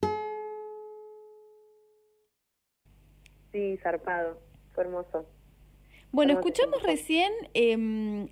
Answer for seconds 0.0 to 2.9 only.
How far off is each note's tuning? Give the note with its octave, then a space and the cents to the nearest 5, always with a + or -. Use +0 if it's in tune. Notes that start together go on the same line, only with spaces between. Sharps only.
G#4 +45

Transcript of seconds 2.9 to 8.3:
Sí, zarpado. Fue hermoso. Bueno, escuchamos recién em,